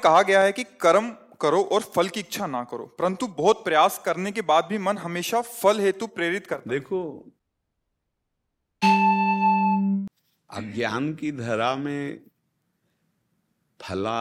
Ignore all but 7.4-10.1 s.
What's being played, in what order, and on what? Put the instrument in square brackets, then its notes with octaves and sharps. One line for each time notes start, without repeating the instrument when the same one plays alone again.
[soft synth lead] G3 [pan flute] A5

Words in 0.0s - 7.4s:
कहा गया है कि कर्म करो और फल की इच्छा ना करो परंतु बहुत प्रयास करने के बाद भी मन हमेशा फल हेतु प्रेरित करता देखो